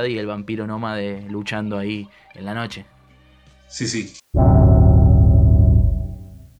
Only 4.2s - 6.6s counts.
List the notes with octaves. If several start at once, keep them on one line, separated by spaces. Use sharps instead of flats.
D1 G1 F#2 C3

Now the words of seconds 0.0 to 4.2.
y el vampiro nómade luchando ahí en la noche. Sí, sí.